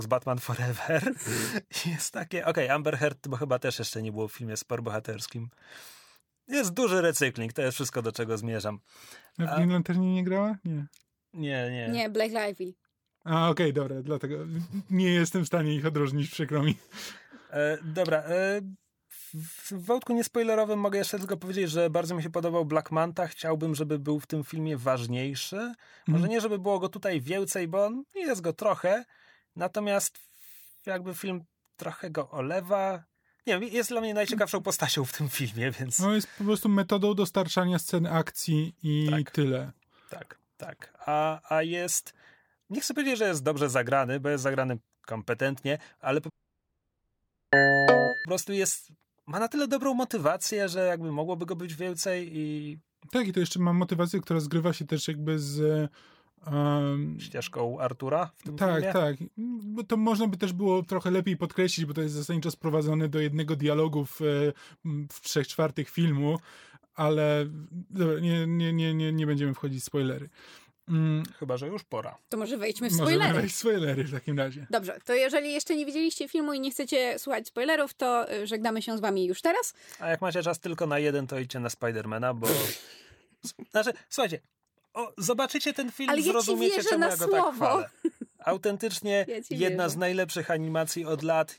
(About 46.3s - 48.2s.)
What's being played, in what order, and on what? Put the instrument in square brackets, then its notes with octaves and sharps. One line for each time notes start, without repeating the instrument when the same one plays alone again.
[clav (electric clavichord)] C#3 [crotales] A6
[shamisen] B3 D#5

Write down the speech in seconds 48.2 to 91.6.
prostu jest, ma na tyle dobrą motywację, że jakby mogłoby go być więcej i Tak, i to jeszcze mam motywację, która zgrywa się też jakby z... Um, ścieżką Artura w tym tak, filmie. tak. Bo to można by też było trochę lepiej podkreślić, bo to jest zasadniczo sprowadzone do jednego dialogu w, e, w trzech czwartych filmu, ale dobra, nie, nie, nie, nie, nie będziemy wchodzić w spoilery. Mm, Chyba, że już pora. To może wejdźmy w Możemy spoilery. wejść w spoilery w takim razie. Dobrze, to jeżeli jeszcze nie widzieliście filmu i nie chcecie słuchać spoilerów, to y, żegnamy się z wami już teraz. A jak macie czas tylko na jeden, to idźcie na Spidermana, bo... Znaczy, słuchajcie, o, zobaczycie ten film, Ale ja ci zrozumiecie, wierzę czemu na ja go słowo. tak chwalę. Autentycznie Ja jedna wierzę. z najlepszych animacji od lat,